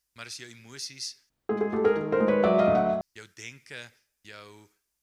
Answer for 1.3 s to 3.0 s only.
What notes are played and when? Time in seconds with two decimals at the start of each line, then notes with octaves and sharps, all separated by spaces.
1.49 G#3 G#4
1.61 G#4
1.73 G#3 G4 A4
1.84 G#4 A#4
1.96 D#3
2.12 A#4 C5
2.20 G#3
2.28 B4 C#5
2.44 F#3 D5 E5
2.59 D#5 F5
2.67 D2
2.75 E5 F#5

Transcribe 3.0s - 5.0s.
jou denke, jou